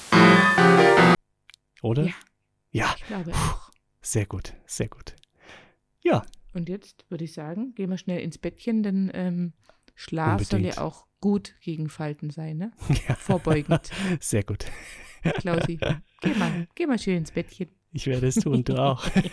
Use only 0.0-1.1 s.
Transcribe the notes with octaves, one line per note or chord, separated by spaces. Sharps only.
A2 F3 G3
D#6 A6
C#3 F3 G4 F#5
F4 G4 A#4 D5
C2 B2 F3